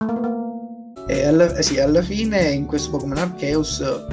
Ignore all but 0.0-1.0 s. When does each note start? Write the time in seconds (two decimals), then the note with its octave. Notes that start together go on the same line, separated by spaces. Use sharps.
0.01 A3
0.09 A#3
0.16 B3
0.24 A#3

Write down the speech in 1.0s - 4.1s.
Eh, alla, eh sì, alla fine in questo Pokémon Arceus